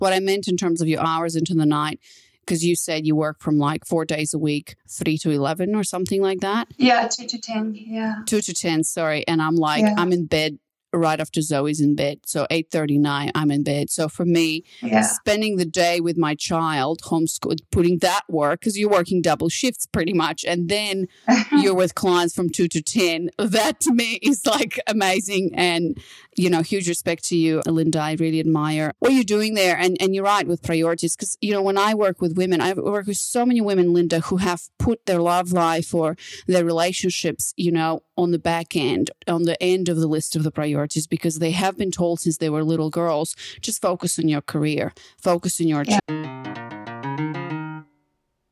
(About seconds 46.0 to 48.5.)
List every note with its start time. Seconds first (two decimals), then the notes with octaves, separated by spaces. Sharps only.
46.08 D#3
46.24 C3
46.45 G#2
46.55 A#2
46.71 G#2
46.87 A#2
47.03 C#3
47.18 D#3
47.34 C#3 F3
47.50 D#3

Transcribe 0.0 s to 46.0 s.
What I meant in terms of your hours into the night because you said you work from like four days a week, three to 11 or something like that. Yeah, two to 10. Yeah. Two to 10, sorry. And I'm like, yeah. I'm in bed right after Zoe's in bed. So 8:39 I'm in bed. So for me, yeah. spending the day with my child, homeschool, putting that work cuz you're working double shifts pretty much and then you're with clients from 2 to 10. That to me is like amazing and you know, huge respect to you, Linda. I really admire what you're doing there. And, and you're right with priorities. Because, you know, when I work with women, I work with so many women, Linda, who have put their love life or their relationships, you know, on the back end, on the end of the list of the priorities, because they have been told since they were little girls, just focus on your career, focus on your yeah.